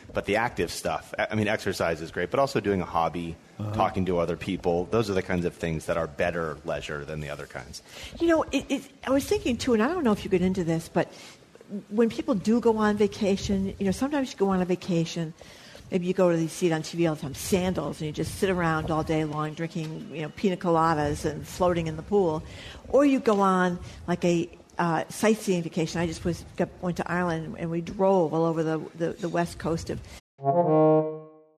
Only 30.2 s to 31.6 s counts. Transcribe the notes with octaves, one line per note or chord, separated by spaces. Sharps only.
C#3
F3
D#3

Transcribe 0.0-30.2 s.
But the active stuff, I mean, exercise is great, but also doing a hobby, uh-huh. talking to other people, those are the kinds of things that are better leisure than the other kinds. You know, it, it, I was thinking too, and I don't know if you get into this, but when people do go on vacation, you know, sometimes you go on a vacation, maybe you go to you see it on TV all the time, sandals, and you just sit around all day long drinking, you know, pina coladas and floating in the pool, or you go on like a uh, sightseeing vacation. I just was went to Ireland and we drove all over the, the, the west coast of